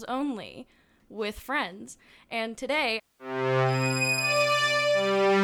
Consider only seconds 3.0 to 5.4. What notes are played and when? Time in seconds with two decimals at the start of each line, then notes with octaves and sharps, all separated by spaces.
3.19 C3
3.65 D#7
4.18 D5
4.93 G3